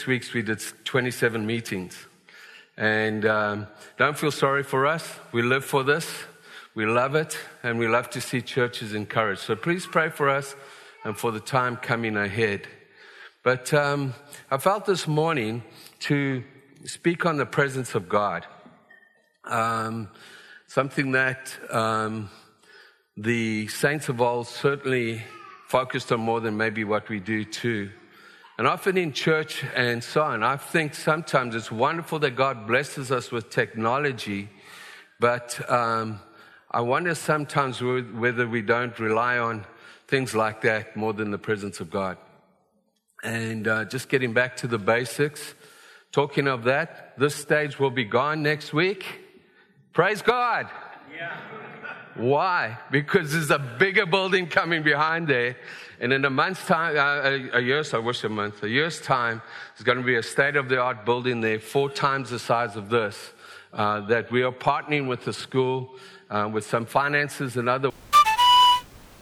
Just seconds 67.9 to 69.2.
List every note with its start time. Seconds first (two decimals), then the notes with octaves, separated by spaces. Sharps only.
68.13 D6
68.25 A5
68.37 B5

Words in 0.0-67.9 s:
weeks, we did 27 meetings. And um, don't feel sorry for us. We live for this. We love it. And we love to see churches encouraged. So please pray for us and for the time coming ahead. But um, I felt this morning to speak on the presence of God. Um, something that um, the saints of old certainly focused on more than maybe what we do too. And often in church and so on, I think sometimes it's wonderful that God blesses us with technology, but um, I wonder sometimes whether we don't rely on things like that more than the presence of God. And uh, just getting back to the basics, talking of that, this stage will be gone next week. Praise God. Yeah. Why? Because there's a bigger building coming behind there and in a month's time, uh, a, a year's, I wish a month, a year's time, there's going to be a state of the art building there, four times the size of this, uh, that we are partnering with the school, uh, with some finances and other